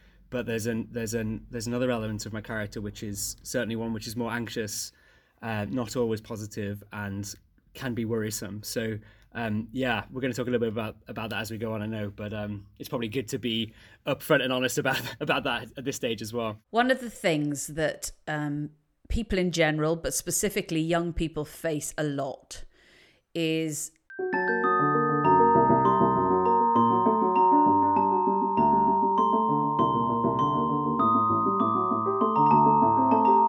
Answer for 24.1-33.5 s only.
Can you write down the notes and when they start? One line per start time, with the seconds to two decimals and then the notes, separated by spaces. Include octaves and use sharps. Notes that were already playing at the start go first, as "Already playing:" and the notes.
Already playing: G6
24.19 F#4
24.33 F#3 A5 A6
24.48 A#3 G6
24.64 F#3 D#6
24.79 D3
24.94 A#3
25.09 D3
25.24 F#2 A#5
25.39 A#3
25.55 C2
25.69 C2
25.85 G3 C6
26.00 C2
26.15 F#2
26.30 F#3
26.45 A#3 A#5
26.60 A#3
26.75 A#2 C6
26.90 F#3
27.06 A3
27.21 F#3
27.36 F#3 A#5
27.52 D4
27.66 G2
27.82 D4
27.96 G3 A5
28.11 F#4
28.27 G3
28.42 G3
28.57 D2 A#5
28.73 G3
28.87 G3
29.02 G3
29.18 A3 C6
29.33 A3
29.48 D3
29.63 D3
29.79 C2 C6
29.94 A#2
30.09 A#2
30.24 C2
30.39 D3 C6
30.54 D#2
30.69 D3
30.84 D#2
30.99 A2 D#6
31.14 A2
31.30 A1
31.45 G3
31.60 A2 D6
31.75 F#3
31.91 A2
32.06 G4
32.21 A3 C6
32.36 D3 A#5
32.46 A#5
32.51 D2 A5
32.65 A3
32.82 A2
32.97 C4
33.11 A3 A5
33.25 G4 A#5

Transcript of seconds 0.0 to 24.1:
But there's an there's an there's another element of my character which is certainly one which is more anxious, uh, not always positive, and can be worrisome. So um, yeah, we're going to talk a little bit about about that as we go on. I know, but um, it's probably good to be upfront and honest about about that at this stage as well. One of the things that um, people in general, but specifically young people, face a lot is